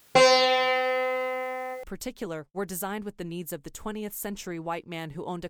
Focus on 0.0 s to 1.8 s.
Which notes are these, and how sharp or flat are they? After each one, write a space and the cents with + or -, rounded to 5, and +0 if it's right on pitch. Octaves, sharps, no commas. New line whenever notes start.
C4 -35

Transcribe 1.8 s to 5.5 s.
particular, were designed with the needs of the 20th century white man who owned a